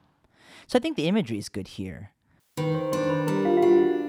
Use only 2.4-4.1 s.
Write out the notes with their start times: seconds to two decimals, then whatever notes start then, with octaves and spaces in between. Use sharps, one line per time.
2.57 D#3 B4
2.75 C5
2.92 D4 C5
3.10 B4
3.27 G3 A#4
3.45 F4
3.57 F4
3.62 D4 F#4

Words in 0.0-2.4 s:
So I think the imagery is good here.